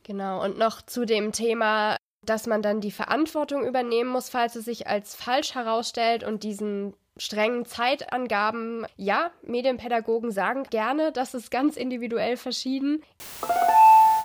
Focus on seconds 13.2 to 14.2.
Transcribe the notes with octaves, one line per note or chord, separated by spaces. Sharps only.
E6
F5
F#5
E6
A5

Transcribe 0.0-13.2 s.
Genau, und noch zu dem Thema, dass man dann die Verantwortung übernehmen muss, falls es sich als falsch herausstellt und diesen strengen Zeitangaben. Ja, Medienpädagogen sagen gerne, das ist ganz individuell verschieden.